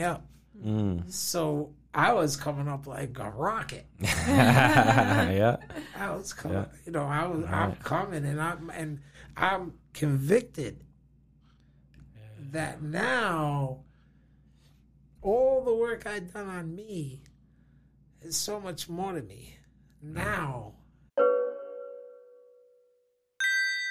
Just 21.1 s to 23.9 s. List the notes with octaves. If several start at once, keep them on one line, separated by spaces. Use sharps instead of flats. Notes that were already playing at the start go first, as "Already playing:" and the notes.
G4 B4 C#5
G6 B6